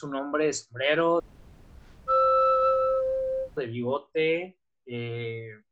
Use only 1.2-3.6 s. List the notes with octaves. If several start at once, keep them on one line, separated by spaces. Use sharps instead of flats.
C5 E6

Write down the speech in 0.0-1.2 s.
un hombre de sombrero,